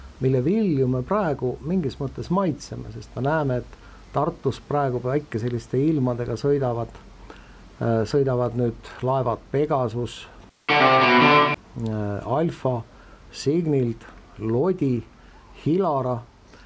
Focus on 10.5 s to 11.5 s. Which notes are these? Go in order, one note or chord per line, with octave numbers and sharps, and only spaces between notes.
D3
C3
B2
D3